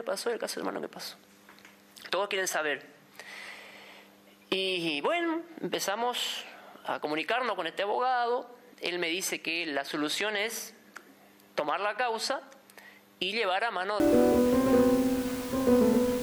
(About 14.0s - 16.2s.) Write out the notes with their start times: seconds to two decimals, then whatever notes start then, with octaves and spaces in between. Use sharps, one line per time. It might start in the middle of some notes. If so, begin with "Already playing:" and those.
Already playing: D4 E4 F#4 G4
14.13 B3
14.33 B3
14.53 C4
14.66 C4
14.73 B3
15.53 C4
15.67 B3
15.81 A3
15.93 B3